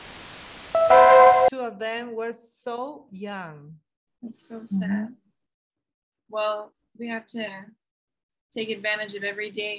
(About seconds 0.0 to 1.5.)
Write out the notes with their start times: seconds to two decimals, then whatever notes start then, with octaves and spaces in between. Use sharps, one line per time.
0.75 E5
0.90 C5 E5 F#5 B5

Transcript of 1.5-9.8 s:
two of them were so young. It's so sad. Mm-hmm. well we have to take advantage of every day.